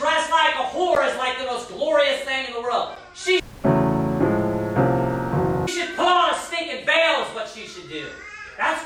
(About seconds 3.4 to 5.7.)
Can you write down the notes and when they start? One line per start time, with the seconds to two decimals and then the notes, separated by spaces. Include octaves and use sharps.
3.64 E2 C#3 F#3 A3 C#4
4.21 A2 F3 G#3
4.76 C2 C3 F3 A#3 C#4
5.32 F#1 E2 B2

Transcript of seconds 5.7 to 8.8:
should put on a stinking veil is what she should do. That's